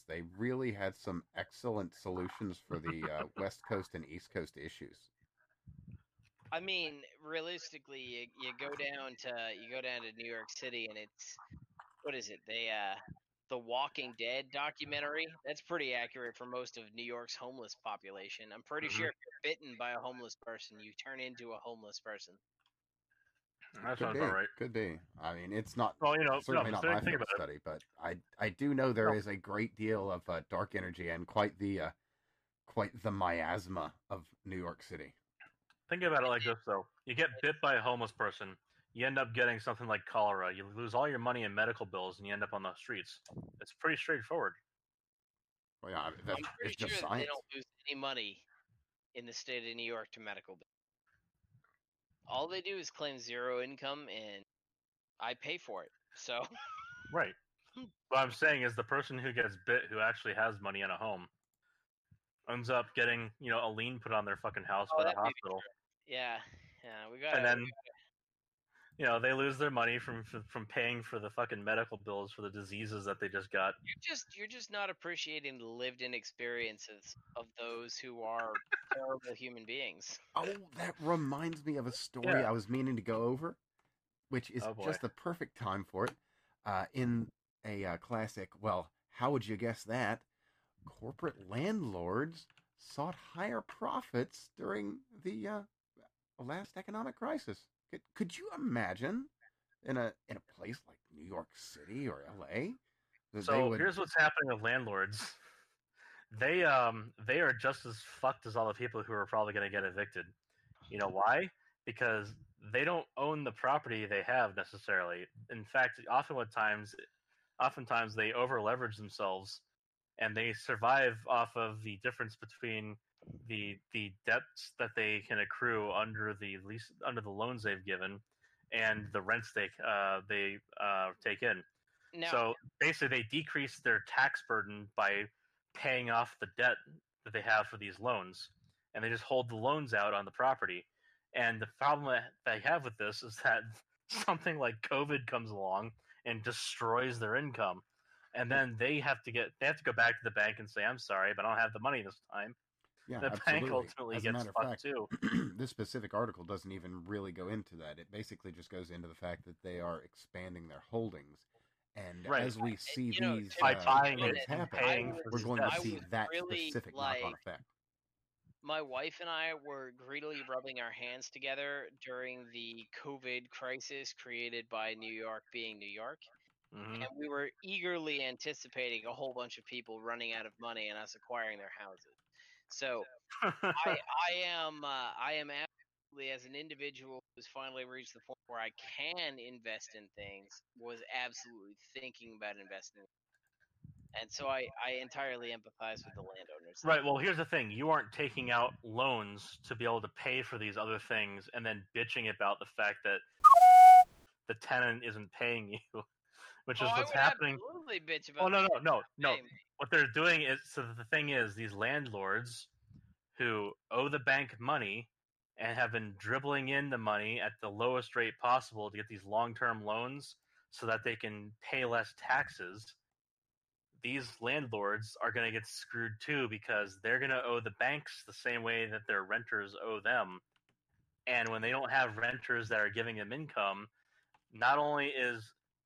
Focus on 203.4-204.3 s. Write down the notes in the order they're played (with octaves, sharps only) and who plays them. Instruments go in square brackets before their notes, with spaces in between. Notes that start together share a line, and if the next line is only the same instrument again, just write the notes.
[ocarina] D#6
C#6
F5
F#5